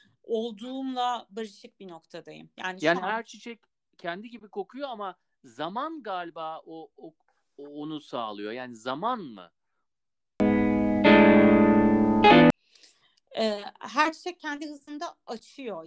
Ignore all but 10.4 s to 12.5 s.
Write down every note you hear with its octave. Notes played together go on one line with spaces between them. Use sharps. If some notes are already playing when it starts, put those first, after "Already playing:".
Already playing: G#2 G#3 B3
A2 G#3 D4
G#4
E3 B3 D4 F4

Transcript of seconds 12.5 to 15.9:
E, her şey kendi hızında açıyor.